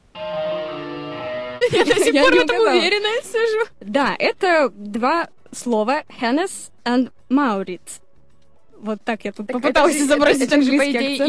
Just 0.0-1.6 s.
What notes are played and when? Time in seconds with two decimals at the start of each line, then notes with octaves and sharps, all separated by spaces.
0.15 F3 D#5
0.33 D#3 D#5
0.46 F3
0.51 D#3 F4
0.68 D3 F4
0.85 B4
1.03 D#5
1.11 A#2
1.20 B2 D#5
1.38 B4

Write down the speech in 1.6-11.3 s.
Я до сих пор в этом уверенная сижу. Да, это два слова Hennes and Maurits. Вот так я тут Так попыталась это изобразить это- это же, по английский идее, акцент.